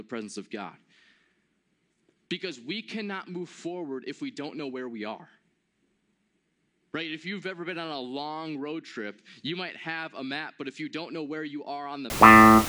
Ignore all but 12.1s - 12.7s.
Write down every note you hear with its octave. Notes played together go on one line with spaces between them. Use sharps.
A2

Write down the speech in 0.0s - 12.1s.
presence of God because we cannot move forward if we don't know where we are. Right? If you've ever been on a long road trip, you might have a map, but if you don't know where you are on the